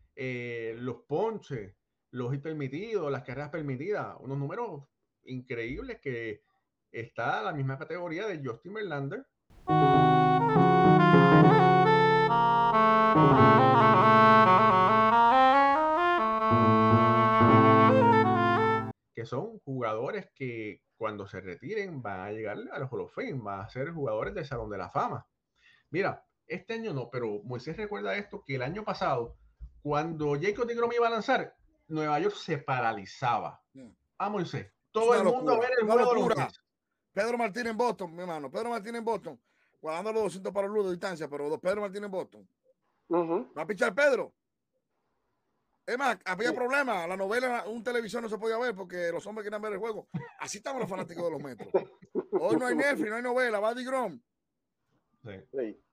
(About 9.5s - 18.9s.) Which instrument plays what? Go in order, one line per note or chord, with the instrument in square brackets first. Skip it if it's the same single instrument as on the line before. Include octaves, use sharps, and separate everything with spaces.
[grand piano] D#3 [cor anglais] F#4
[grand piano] C#3
C3 D#3
[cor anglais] A#4
A4
[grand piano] C#3 F3 [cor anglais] F#4
[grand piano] D#3 F#3
[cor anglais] F4
[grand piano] C#3 F3
D#3
[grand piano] C#3 F3 [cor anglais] F#4
[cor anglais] A4
F#4
A4
A#3
A3
[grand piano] D#3 [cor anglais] F#3
[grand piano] C#3
[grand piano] C3 [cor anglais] A#3
[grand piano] A#2 C#3 [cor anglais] A3
[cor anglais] C4
A#3
A3
F#3
A3
F#3
A3
F#3
A3
A#3
C4
C#4
D#4
F4
A3
A3
[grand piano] A#2
A2
A#2
A#2
A2 C3
[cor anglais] C5
A#4
A4
F#4
F4
A4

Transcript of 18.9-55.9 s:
que son jugadores que cuando se retiren van a llegar a los Hall of Fame, van a ser jugadores del Salón de la Fama. Mira, este año no, pero Moisés recuerda esto, que el año pasado, cuando Jacob de Grom iba a lanzar, Nueva York se paralizaba. A Moisés, todo el mundo a ver el juego de Pedro Martínez en Boston, mi hermano, Pedro Martínez en Boston, guardando los 200 para los de distancia, pero Pedro Martínez en Boston. ¿Va a pichar Pedro? Es más, había problemas. La novela, un televisor no se podía ver porque los hombres querían ver el juego. Así estaban los fanáticos de los metros. Hoy no hay Netflix, no hay novela, va Grom. Sí.